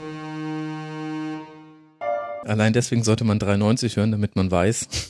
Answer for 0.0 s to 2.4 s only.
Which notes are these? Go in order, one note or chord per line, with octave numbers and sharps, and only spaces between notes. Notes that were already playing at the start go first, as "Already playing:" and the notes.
Already playing: D#3
D5 F5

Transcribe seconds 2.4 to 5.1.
Allein deswegen sollte man 93 hören, damit man weiß,